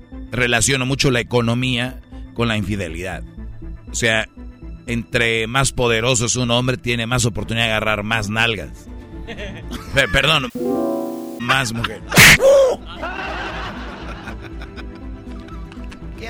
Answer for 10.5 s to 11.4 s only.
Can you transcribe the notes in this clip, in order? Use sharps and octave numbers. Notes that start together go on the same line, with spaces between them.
B3 C#4 E4 F4 G4